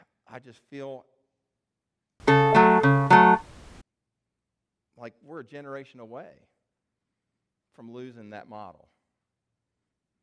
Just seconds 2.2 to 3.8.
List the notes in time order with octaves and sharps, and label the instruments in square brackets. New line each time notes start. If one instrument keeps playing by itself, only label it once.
[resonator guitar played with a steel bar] C#3 A4
F#3 A3
C#3
F#3 A3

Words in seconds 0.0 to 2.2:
I just feel